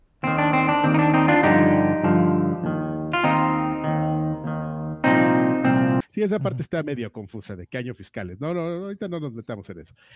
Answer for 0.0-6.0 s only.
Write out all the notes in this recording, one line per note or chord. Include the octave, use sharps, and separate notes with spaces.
D#2 D#3 C4
D4
C4
D4
D#2 D#3 C4
D#4
D4
C4 D#4
D4 F4
G2 D3 F3 D#4 G4
G2 D3 F3
D#2 D#3
F4
D#2 D#3 C4 D#4
D#2 D#3
D#2 D#3
C2 A#2 F3 C4 D#4
C2 A#2 F3 C4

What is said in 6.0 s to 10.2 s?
Sí, esa parte está medio confusa de qué año fiscal es. No, no, ahorita no nos metamos en eso.